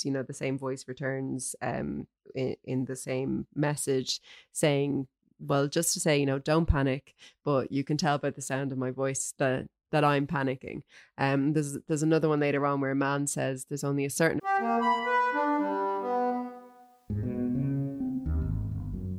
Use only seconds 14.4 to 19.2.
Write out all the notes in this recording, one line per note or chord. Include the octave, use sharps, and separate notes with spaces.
G4
A#3
B5
B4
D4
G3
B3
G#2
B2
C#3
C4
D#2
G#1
G1
F#2